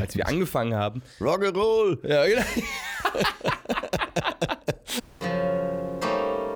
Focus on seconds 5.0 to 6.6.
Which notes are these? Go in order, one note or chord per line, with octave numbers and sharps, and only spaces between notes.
F#2 C#3 F3
G3 A3 A#3 C#4 D#4 C5